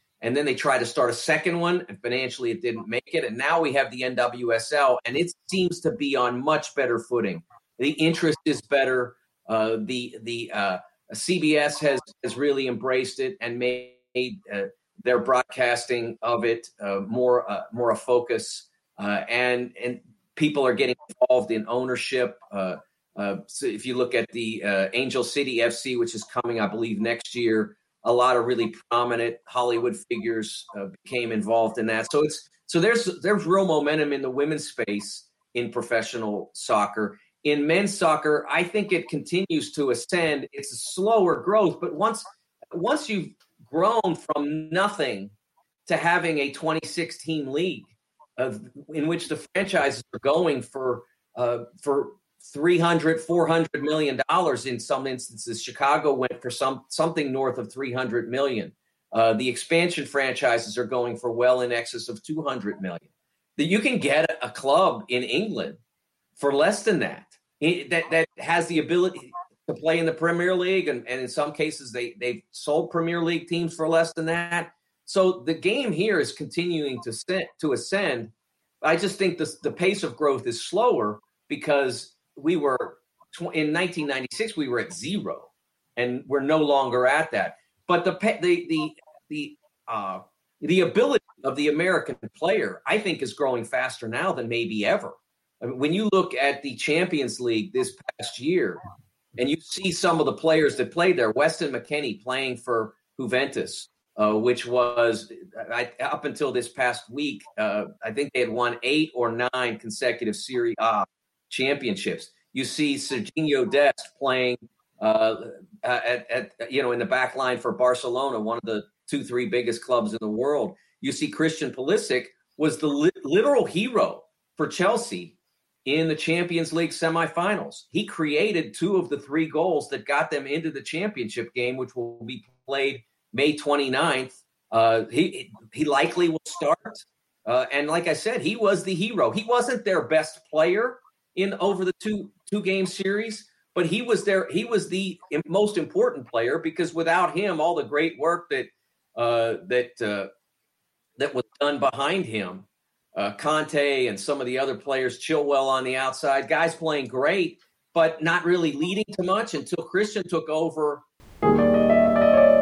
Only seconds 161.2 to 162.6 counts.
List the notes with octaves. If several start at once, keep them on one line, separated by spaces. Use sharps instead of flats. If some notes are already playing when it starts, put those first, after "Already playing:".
D#2 D#3 G3 G#4
D5
D#5
E5
E5
D5
D#5
C#5
D5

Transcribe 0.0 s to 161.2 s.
And then they tried to start a second one and financially it didn't make it. And now we have the NWSL and it seems to be on much better footing. The interest is better uh, the the uh, CBS has has really embraced it and made uh, their broadcasting of it uh, more uh, more a focus and and people are getting involved in ownership. So if you look at the Angel City FC, which is coming, I believe, next year, a lot of really prominent Hollywood figures became involved in that. So it's so there's there's real momentum in the women's space in professional soccer. In men's soccer, I think it continues to ascend. It's a slower growth, but once once you've grown from nothing to having a 2016 league of in which the franchises are going for uh, for 300 400 million dollars in some instances chicago went for some something north of 300 million. Uh, the expansion franchises are going for well in excess of 200 million. That you can get a club in england for less than that it, that that has the ability to play in the premier league and, and in some cases they they've sold premier league teams for less than that so the game here is continuing to to ascend. I just think the the pace of growth is slower because we were in 1996 we were at zero, and we're no longer at that. But the the the the uh, the ability of the American player, I think, is growing faster now than maybe ever. I mean, when you look at the Champions League this past year, and you see some of the players that played there, Weston McKennie playing for Juventus, uh, which was I, up until this past week. Uh, I think they had won eight or nine consecutive Serie A championships. You see Serginho Dest playing uh, at, at, you know in the back line for Barcelona, one of the two three biggest clubs in the world. You see Christian Pulisic was the li- literal hero for Chelsea in the Champions League semifinals. He created two of the three goals that got them into the championship game, which will be played May 29th. Uh, he he likely will start. Uh, and like I said, he was the hero. He wasn't their best player in over the two two game series, but he was there. He was the most important player because without him, all the great work that uh, that uh, that was done behind him, uh, Kanté and some of the other players, Chilwell on the outside, guys playing great, but not really leading to much until Christian took over